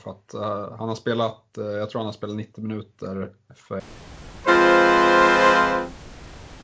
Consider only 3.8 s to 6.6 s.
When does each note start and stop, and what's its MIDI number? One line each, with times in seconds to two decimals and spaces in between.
4.47 5.85 53
4.47 5.85 56
4.47 5.85 60
4.47 5.85 65
4.47 5.85 71
4.47 5.85 72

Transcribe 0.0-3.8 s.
För att uh, han har spelat, uh, jag tror han har spelat 90 minuter för